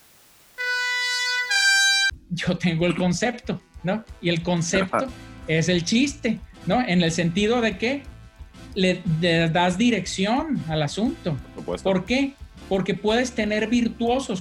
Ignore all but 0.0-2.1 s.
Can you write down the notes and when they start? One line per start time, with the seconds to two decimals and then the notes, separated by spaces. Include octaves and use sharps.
0.59 B4
1.51 G5